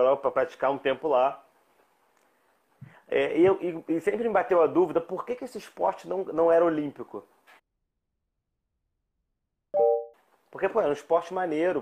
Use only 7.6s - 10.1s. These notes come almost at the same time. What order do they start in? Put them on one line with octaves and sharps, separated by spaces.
D5 G5 A#4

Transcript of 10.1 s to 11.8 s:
Porque, pô, é um esporte maneiro,